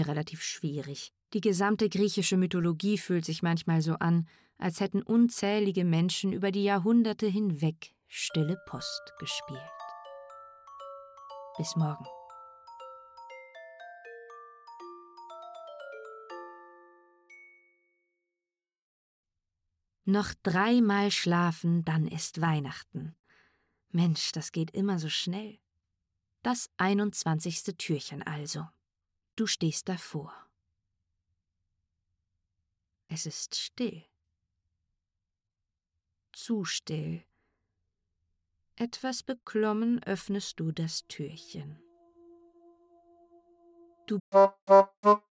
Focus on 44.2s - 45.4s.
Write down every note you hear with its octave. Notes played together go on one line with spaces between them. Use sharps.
G3
G3
G#3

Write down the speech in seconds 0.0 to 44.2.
relativ schwierig. Die gesamte griechische Mythologie fühlt sich manchmal so an, als hätten unzählige Menschen über die Jahrhunderte hinweg stille Post gespielt. Bis morgen. Noch dreimal schlafen, dann ist Weihnachten. Mensch, das geht immer so schnell. Das 21. Türchen also. Du stehst davor. Es ist still. Zu still. Etwas beklommen öffnest du das Türchen. Du